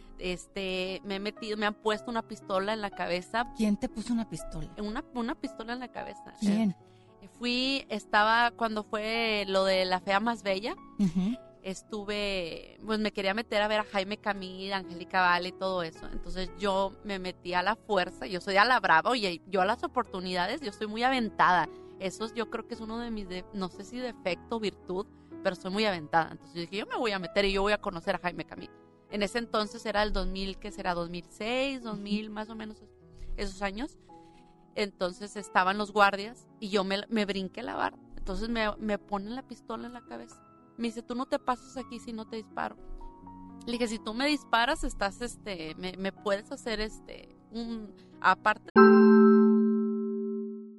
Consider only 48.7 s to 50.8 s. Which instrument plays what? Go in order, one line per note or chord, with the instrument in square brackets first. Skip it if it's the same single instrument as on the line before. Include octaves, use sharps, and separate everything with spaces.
[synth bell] A3 G4 C6 E6